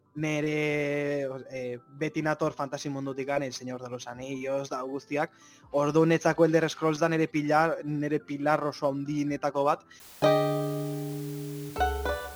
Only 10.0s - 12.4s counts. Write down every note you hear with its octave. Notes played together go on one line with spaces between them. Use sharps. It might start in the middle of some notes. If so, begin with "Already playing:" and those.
D3 D4 G4 G#4 D#5 G#5
C#2 G#4 A4 F#5
B4 D5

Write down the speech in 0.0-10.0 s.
Nere eh, beti nator fantasi mundutikan, El Señor de los Anillos, da guztiak. Ordu netzako Elder Scrolls da nere pilar, nere pilar oso handinetako bat,